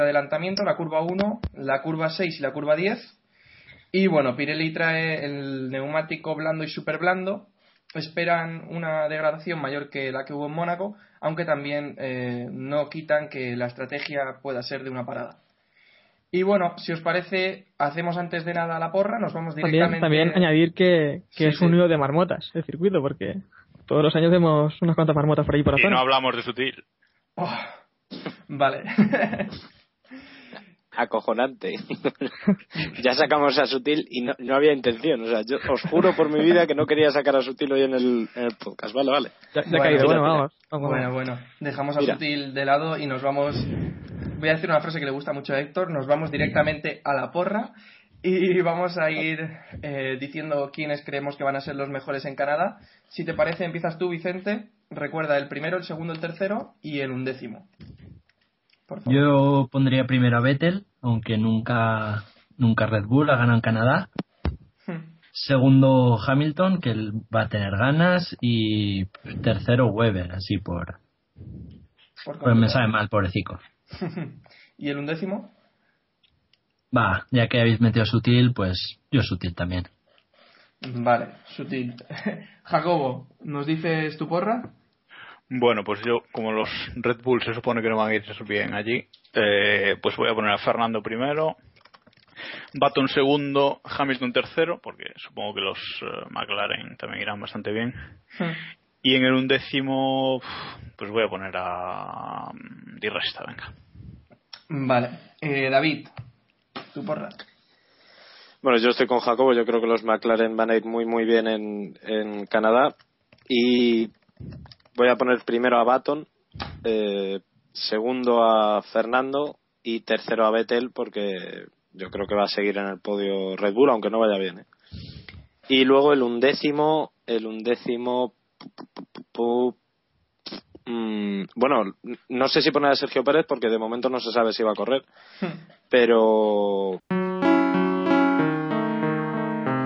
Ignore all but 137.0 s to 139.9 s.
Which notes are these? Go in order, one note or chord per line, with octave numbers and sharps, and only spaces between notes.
F#3
C#4 E4
F#3
C#4 E4
D#3
A3 D#4
D#3
A3 D#4
C3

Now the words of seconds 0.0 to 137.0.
de adelantamiento, la curva 1, la curva 6 y la curva 10. Y bueno, Pirelli trae el neumático blando y super blando. Esperan una degradación mayor que la que hubo en Mónaco, aunque también eh, no quitan que la estrategia pueda ser de una parada. Y bueno, si os parece, hacemos antes de nada la porra, nos vamos También, directamente. también añadir que, que Sí, es un sí. lío de marmotas el circuito, porque todos los años vemos unas cuantas marmotas por ahí por la Y zona. no hablamos de sutil. Oh, vale. Acojonante. ya sacamos a Sutil y no, no había intención. O sea, yo os juro por mi vida que no quería sacar a Sutil hoy en el, en el podcast. Vale, vale. Ya, ya Bueno, caído, bueno, mira. vamos. vamos, Bueno, vamos. bueno, dejamos a Mira. Sutil de lado y nos vamos. Voy a decir una frase que le gusta mucho a Héctor: nos vamos directamente a la porra y vamos a ir eh, diciendo quiénes creemos que van a ser los mejores en Canadá. Si te parece, empiezas tú, Vicente. Recuerda el primero, el segundo, el tercero y el undécimo. Por favor. Yo pondría primero a Vettel, aunque nunca, nunca Red Bull ha ganado en Canadá. Hmm. Segundo Hamilton, que él va a tener ganas. Y tercero Weber, así por. Por Pues me sabe mal, pobrecito. ¿Y el undécimo? Va, ya que habéis metido sutil, pues yo sutil también. Vale, sutil. Jacobo, ¿nos dices tu porra? Bueno, pues yo, como los Red Bull se supone que no van a ir bien allí, eh, pues voy a poner a Fernando primero, Baton segundo, Hamilton tercero, porque supongo que los eh, McLaren también irán bastante bien. Y en el undécimo, pues voy a poner a mm, Di Resta, venga. Vale. Eh, David, tu porra. Bueno, yo estoy con Jacobo. Yo creo que los McLaren van a ir muy, muy bien en, en Canadá. Y voy a poner primero a Baton, eh, segundo a Fernando y tercero a Vettel porque yo creo que va a seguir en el podio Red Bull, aunque no vaya bien. ¿eh? Y luego el undécimo, el undécimo, Mm, bueno, no sé si poner a Sergio Pérez porque de momento no se sabe si va a correr, pero